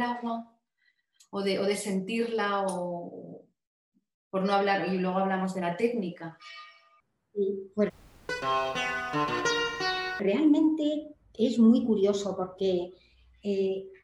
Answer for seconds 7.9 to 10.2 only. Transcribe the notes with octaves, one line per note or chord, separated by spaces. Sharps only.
B4
C3
B3
D3
A#2
A#4
F#4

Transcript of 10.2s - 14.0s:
realmente es muy curioso porque eh,